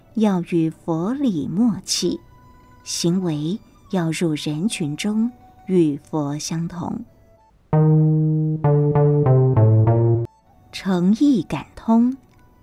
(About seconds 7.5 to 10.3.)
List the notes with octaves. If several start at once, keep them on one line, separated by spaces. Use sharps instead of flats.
D#3
D3
D3
C3
A2
A#2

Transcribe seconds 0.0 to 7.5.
要与佛理默契，行为要入人群中，与佛相同，